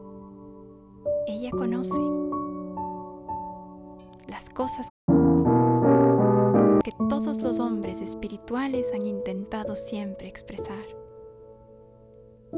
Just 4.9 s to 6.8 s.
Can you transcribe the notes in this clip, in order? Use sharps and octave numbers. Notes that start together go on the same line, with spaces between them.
E2 C#3 E3 A#3
B2 A#3 E4
B2 A#3 C#4 G4
B2 G#3 B3 G4
A#2 G#3 D#4 G4